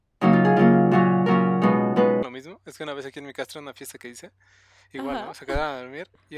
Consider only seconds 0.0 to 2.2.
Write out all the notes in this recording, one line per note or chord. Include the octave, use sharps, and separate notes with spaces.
C#3 F#3 A#3 D#4
F4
G#4
C#3 F#3 A#3 F4
A#2 F#3 C#4 F#4
A#2 F#3 C#4 A#4
B2 G#3 B3 D#4
B2 G#3 B3 D#4 B4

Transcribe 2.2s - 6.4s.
lo mismo. Es que una vez aquí en mi casa, en una fiesta que hice, igual, Ajá. ¿no? Se quedaban a dormir y